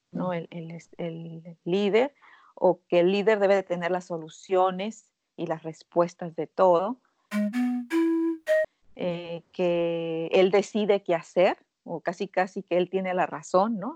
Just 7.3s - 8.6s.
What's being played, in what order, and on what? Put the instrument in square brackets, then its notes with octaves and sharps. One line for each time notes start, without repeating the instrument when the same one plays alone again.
[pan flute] G#3
B3
E4
D#5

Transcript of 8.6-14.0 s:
eh, que él decide qué hacer, o casi casi que él tiene la razón ¿no?